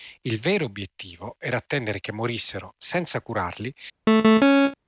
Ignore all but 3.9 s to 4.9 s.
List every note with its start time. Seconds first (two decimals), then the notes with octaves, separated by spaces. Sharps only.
4.07 A3
4.25 A3
4.42 C#4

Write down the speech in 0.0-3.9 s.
il vero obiettivo era attendere che morissero senza curarli